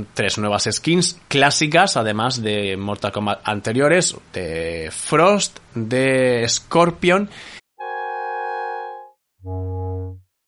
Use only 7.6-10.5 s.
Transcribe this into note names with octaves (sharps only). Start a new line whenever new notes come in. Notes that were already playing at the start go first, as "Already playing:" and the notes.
F#4 A#4 C5 G5 G#5
F#2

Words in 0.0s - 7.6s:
tres nuevas skins clásicas, además de Mortal Kombat anteriores, de Frost, de Scorpion